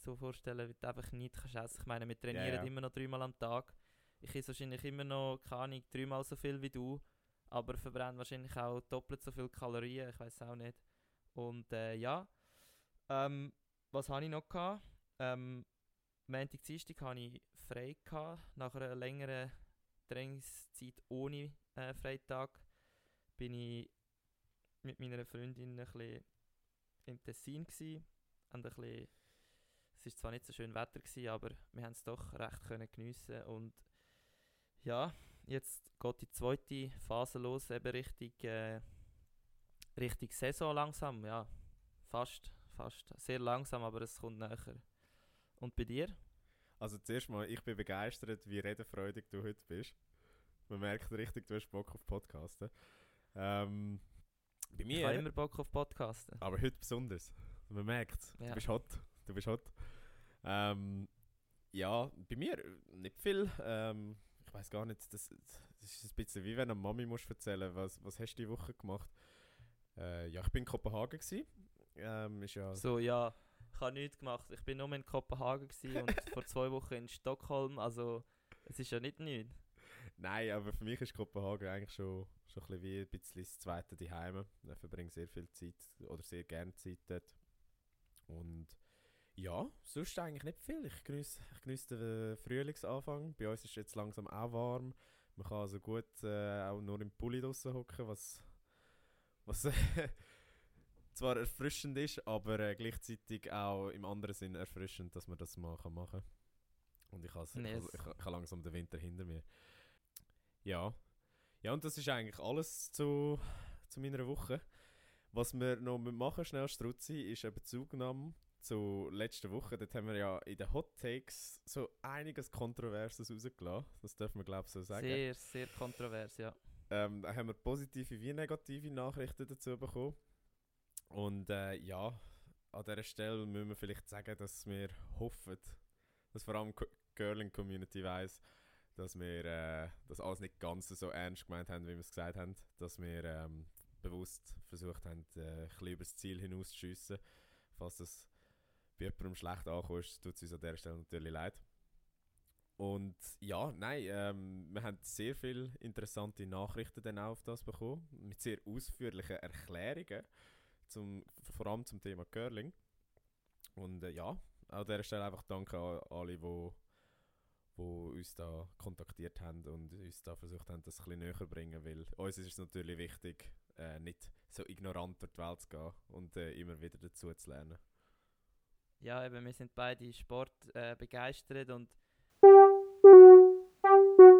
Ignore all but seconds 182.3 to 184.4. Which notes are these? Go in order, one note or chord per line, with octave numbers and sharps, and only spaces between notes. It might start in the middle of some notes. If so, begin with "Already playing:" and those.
G4
G4
F#4
G4
F#4